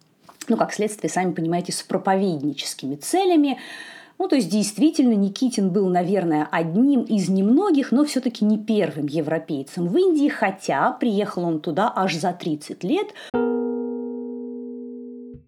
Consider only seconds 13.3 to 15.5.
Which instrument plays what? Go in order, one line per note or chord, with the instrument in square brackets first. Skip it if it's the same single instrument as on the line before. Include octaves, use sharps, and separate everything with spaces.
[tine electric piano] B3 G#4 A#4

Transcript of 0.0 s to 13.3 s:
Ну, как следствие, сами понимаете, с проповедническими целями– ну, то есть действительно Никитин был, наверное, одним из немногих, но все-таки не первым европейцем в Индии, хотя приехал он туда аж за 30 лет